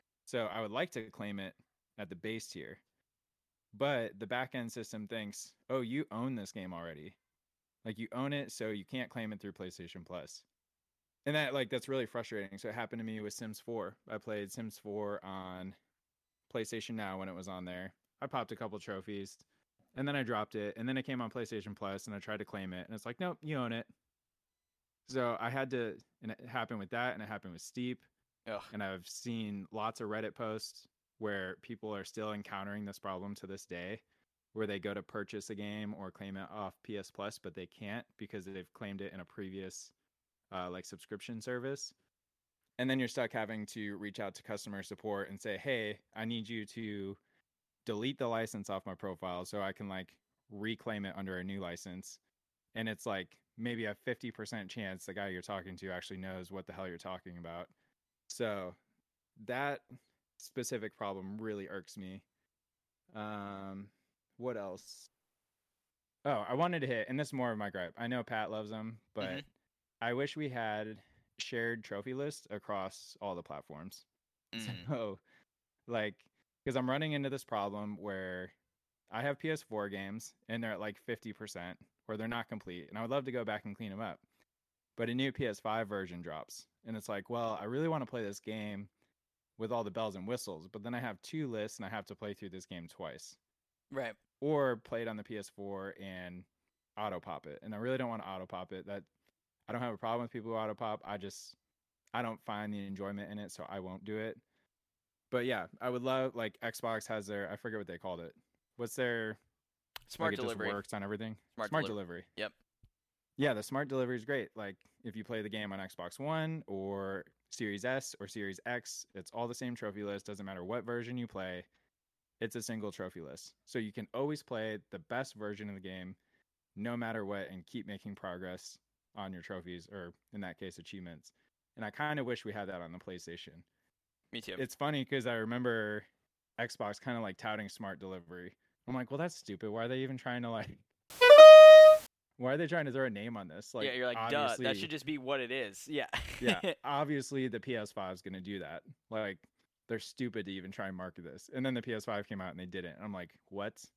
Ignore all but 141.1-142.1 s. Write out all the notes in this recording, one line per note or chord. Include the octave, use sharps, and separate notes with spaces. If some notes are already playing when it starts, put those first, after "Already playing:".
B4
D5
D#5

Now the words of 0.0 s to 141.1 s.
So I would like to claim it at the base tier. But the backend system thinks, "Oh, you own this game already. Like you own it, so you can't claim it through PlayStation Plus." And that like that's really frustrating. So it happened to me with Sims 4. I played Sims 4 on PlayStation Now when it was on there. I popped a couple trophies, and then I dropped it, and then it came on PlayStation Plus, and I tried to claim it, and it's like, nope, you own it. So I had to, and it happened with that, and it happened with Steep, Ugh. and I've seen lots of Reddit posts where people are still encountering this problem to this day, where they go to purchase a game or claim it off PS Plus, but they can't because they've claimed it in a previous uh, like subscription service. And then you're stuck having to reach out to customer support and say hey i need you to delete the license off my profile so i can like reclaim it under a new license. And it's like maybe a 50% chance the guy you're talking to actually knows what the hell you're talking about. So that specific problem really irks me. Um what else? Oh i wanted to hit and this is more of my gripe. I know pat loves them but mm-hmm. I wish we had shared trophy lists across all the platforms. Mm. So, like, because I'm running into this problem where I have PS4 games and they're at like 50% or they're not complete. And I would love to go back and clean them up. But a new PS5 version drops. And it's like, well, I really want to play this game with all the bells and whistles. But then I have two lists and I have to play through this game twice. Right. Or play it on the PS4 and auto pop it. And I really don't want to auto pop it. That I don't have a problem with people who auto pop. I just I don't find the enjoyment in it, so I won't do it. But yeah, I would love like Xbox has their I forget what they called it. What's their smart like delivery? works on everything. Smart, smart delivery. delivery. Yep. Yeah, the smart delivery is great. Like if you play the game on Xbox One or Series S or Series X, it's all the same trophy list. Doesn't matter what version you play, it's a single trophy list. So you can always play the best version of the game, no matter what, and keep making progress on your trophies or in that case achievements. And I kind of wish we had that on the PlayStation. Me too. It's funny because I remember Xbox kind of like touting smart delivery. I'm like, well, that's stupid. Why are they even trying to like